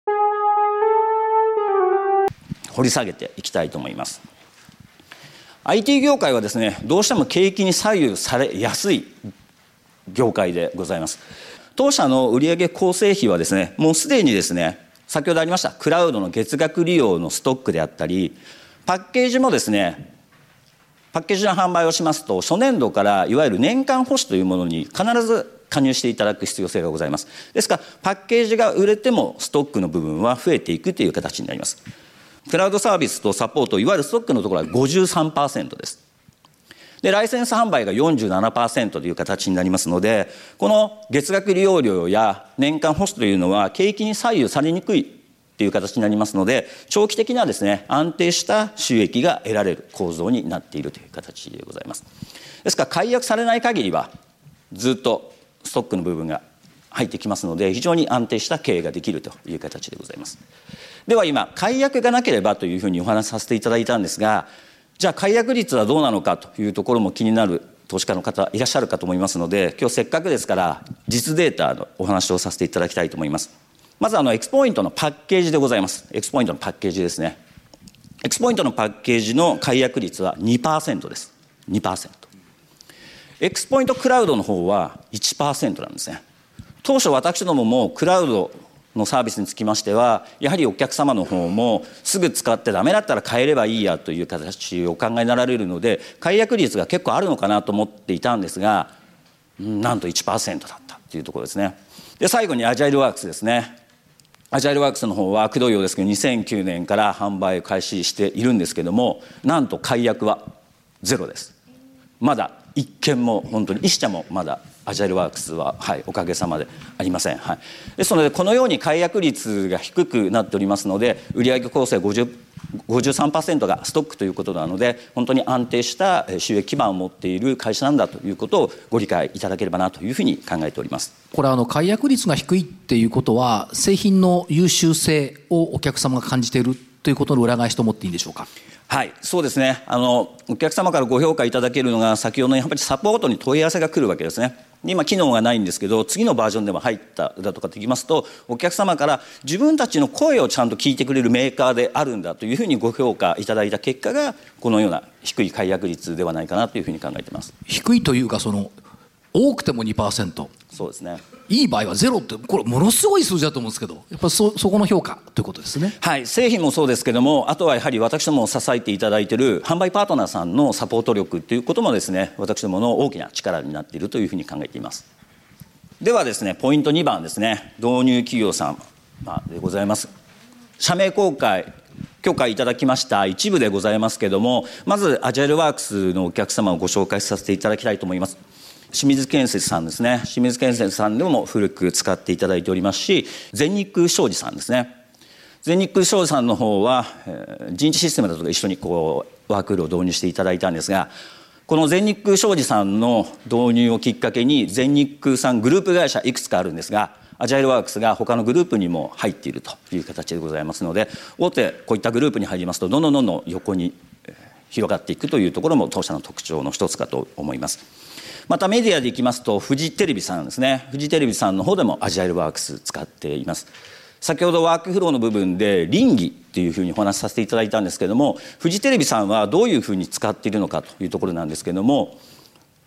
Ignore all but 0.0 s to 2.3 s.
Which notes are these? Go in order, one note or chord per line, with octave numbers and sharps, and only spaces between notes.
G#4
G#4
G#4
A4
G#4
G4
F#4
G4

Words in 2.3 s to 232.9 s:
掘り下げていきたいと思います。IT 業界はですねどうしても景気に左右されやすい 業界でございます。当社の売上構成比はですねもうすでにですね先ほどありましたクラウドの月額利用のストックであったりパッケージもですねパッケージの販売をしますと初年度からいわゆる年間保守というものに必ず加入していただく必要性がございます。ですからパッケージが売れてもストックの部分は増えていくという形になります。クラウドサービスとサポートいわゆるストックのところは53%です。でライセンス販売が47%という形になりますのでこの月額利用料や年間保守というのは景気に左右されにくい という形になりますので長期的なですね安定した収益が得られる構造になっているという形でございます。ですから解約されない限りはずっとストックの部分が入ってきますので非常に安定した経営ができるという形でございます。では今解約がなければというふうにお話しさせていただいたんですがじゃあ解約率はどうなのかというところも気になる投資家の方いらっしゃるかと思いますので今日せっかくですから実データのお話をさせていただきたいと思います。まずあの X-point のパッケージでございます。X-point のパッケージですね。X-point のパッケージの解約率は2%です。2% X-point クラウドの方は1%なんですね。当初私どももクラウドのサービスにつきましてはやはりお客様の方もすぐ使ってダメだったら変えればいいやという形をお考えになられるので解約率が結構あるのかなと思っていたんですが なんと1%だったというところですね。で最後にアジャイルワークスですね。アジャイルワークスの方はくどいようですけど2009年から販売を開始しているんですけどもなんと解約は ゼロです。まだ一件も本当に一社もまだアジャイルワークスは、はい、おかげさまでありません、はい、ですのでこのように解約率が低くなっておりますので売上構成50 53%がストックということなので本当に安定した収益基盤を持っている会社なんだということをご理解いただければなというふうに考えております。これあの解約率が低いっていうことは製品の優秀性をお客様が感じているということの裏返しと思っていいんでしょうか？はいそうですね。あのお客様からご評価いただけるのが先ほどのやっぱりサポートに問い合わせが来るわけですね。今機能がないんですけど次のバージョンでも入っただとかって言いますとお客様から自分たちの声をちゃんと聞いてくれるメーカーであるんだというふうにご評価いただいた結果がこのような低い解約率ではないかなというふうに考えています。低いというかその 多くても2%そうですね。いい場合はゼロってこれものすごい数字だと思うんですけどやっぱりそそこの評価ということですね。はい製品もそうですけどもあとはやはり私ども支えていただいている販売パートナーさんのサポート力ということもですね私どもの大きな力になっているというふうに考えています。ではですねポイント2番ですね。導入企業さんでございます。社名公開許可いただきました一部でございますけどもまずアジャイルワークスのお客様をご紹介させていただきたいと思います清水建設さんですね清水建設さんでも古く使っていただいておりますし全日空商事さんですね全日空商事さんの方は、え、人事システムだとか一緒にこうワークルを導入していただいたんですがこの全日空商事さんの導入をきっかけに全日空さんグループ会社いくつかあるんですがアジャイルワークスが他のグループにも入っているという形でございますので大手こういったグループに入りますとどんどんどんどん横に広がっていくというところも当社の特徴の一つかと思います。またメディアでいきますとフジテレビさんですね。フジテレビさんの方でもアジャイルワークス使っています。先ほどワークフローの部分で倫理っていうふうにお話しさせていただいたんですけどもフジテレビさんはどういうふうに使っているのかというところなんですけども